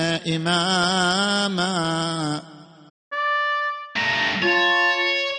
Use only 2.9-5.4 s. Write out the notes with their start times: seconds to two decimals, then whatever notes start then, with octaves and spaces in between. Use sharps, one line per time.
3.12 D5
3.96 G2 A3 A#5
4.42 F4 C#5 A5